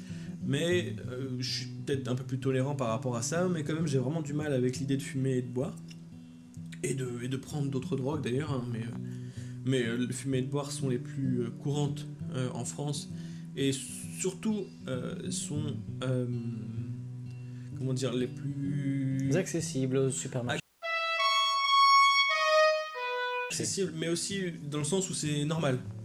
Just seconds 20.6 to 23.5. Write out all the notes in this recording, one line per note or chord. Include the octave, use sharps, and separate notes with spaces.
E5
C#6
C#6
D#5
B4